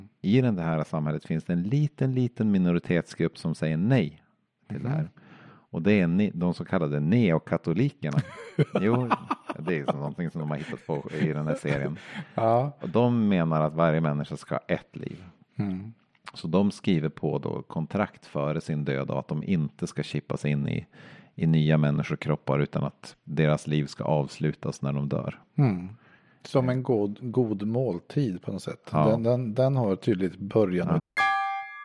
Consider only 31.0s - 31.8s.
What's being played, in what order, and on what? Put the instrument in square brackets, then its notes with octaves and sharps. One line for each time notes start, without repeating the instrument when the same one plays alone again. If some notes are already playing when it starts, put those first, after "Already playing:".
[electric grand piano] G5 D6 G#6 C7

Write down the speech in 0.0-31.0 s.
I det här samhället finns det en liten, liten minoritetsgrupp som säger nej till det här. Och det är de så kallade neokatolikerna. jo, det är någonting som de har hittat på i den här serien. Ja, Och de menar att varje människa ska ha ett liv. Mm. Så de skriver på då kontrakt före sin död och att de inte ska chippas in i, i nya människokroppar utan att deras liv ska avslutas när de dör. Mm. Som en god, god måltid på något sätt. Ja. Den, den, den har tydligt början och Ja.